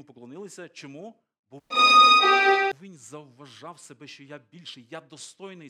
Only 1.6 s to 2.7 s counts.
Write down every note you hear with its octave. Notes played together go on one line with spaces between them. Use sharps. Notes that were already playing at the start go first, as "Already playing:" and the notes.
D#6
G4